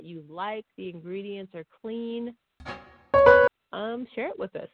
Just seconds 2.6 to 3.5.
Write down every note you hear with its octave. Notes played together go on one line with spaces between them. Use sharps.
C#5
B4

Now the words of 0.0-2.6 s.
you like, the ingredients are clean,